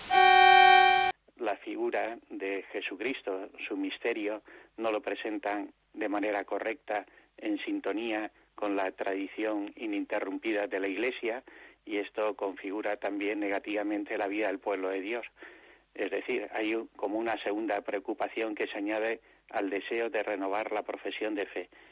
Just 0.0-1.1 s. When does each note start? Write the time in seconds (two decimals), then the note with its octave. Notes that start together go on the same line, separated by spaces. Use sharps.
0.11 F#4 G5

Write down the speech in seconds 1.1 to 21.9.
la figura de Jesucristo, su misterio, no lo presentan de manera correcta en sintonía con la tradición ininterrumpida de la Iglesia y esto configura también negativamente la vida del pueblo de Dios. Es decir, hay como una segunda preocupación que se añade al deseo de renovar la profesión de fe